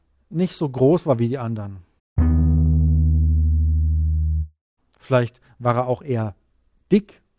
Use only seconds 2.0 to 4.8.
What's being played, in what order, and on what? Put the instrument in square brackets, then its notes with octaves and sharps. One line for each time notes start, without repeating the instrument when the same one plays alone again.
[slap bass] D#2 D#3 F#3 B3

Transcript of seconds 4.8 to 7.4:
Vielleicht war er auch eher dick,